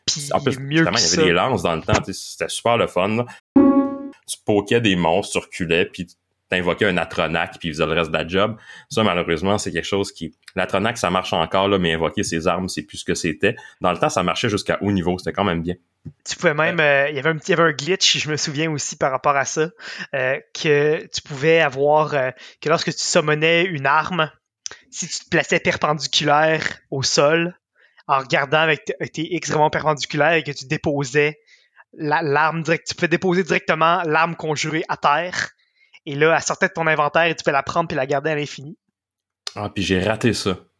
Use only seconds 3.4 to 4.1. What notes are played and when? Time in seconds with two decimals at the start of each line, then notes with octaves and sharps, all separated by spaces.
3.56 C#4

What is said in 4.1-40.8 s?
Tu poquais des monstres, tu reculais, puis t'invoquais un Atronac puis il faisait le reste de la job. Ça, malheureusement, c'est quelque chose qui... L'Atronac, ça marche encore, là, mais invoquer ses armes, c'est plus ce que c'était. Dans le temps, ça marchait jusqu'à haut niveau. C'était quand même bien. Tu pouvais même... Euh, il, y avait un, il y avait un glitch, je me souviens aussi par rapport à ça, euh, que tu pouvais avoir... Euh, que lorsque tu summonais une arme, si tu te plaçais perpendiculaire au sol, en regardant avec tes X vraiment perpendiculaires et que tu déposais l'arme direct, tu peux déposer directement l'arme conjurée à terre. Et là, elle sortait de ton inventaire et tu peux la prendre puis la garder à l'infini. Ah, puis j'ai raté ça.